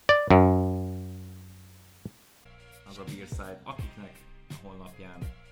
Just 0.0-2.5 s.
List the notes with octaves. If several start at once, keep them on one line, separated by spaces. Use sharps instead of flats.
D5
F#2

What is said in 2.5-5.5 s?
az a Beerside, akiknek a honlapján